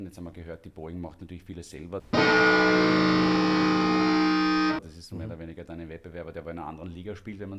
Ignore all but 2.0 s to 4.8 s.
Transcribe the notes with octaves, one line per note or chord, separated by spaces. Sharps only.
D#4 A4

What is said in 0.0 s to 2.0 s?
Jetzt haben wir gehört, die Boeing macht natürlich vieles selber.